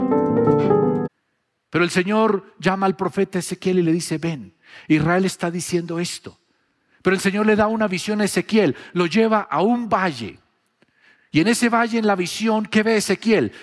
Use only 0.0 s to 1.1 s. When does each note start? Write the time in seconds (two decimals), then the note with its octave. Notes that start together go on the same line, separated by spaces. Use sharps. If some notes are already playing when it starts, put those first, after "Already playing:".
Already playing: G3 B3 C4 C5
0.11 D4 A4
0.29 A#2
0.37 A#4
0.47 D3 A4
0.65 G3
0.70 G#4
0.82 B3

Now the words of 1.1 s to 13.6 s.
Pero el Señor llama al profeta Ezequiel y le dice, ven, Israel está diciendo esto. Pero el Señor le da una visión a Ezequiel, lo lleva a un valle. Y en ese valle, en la visión, ¿qué ve Ezequiel?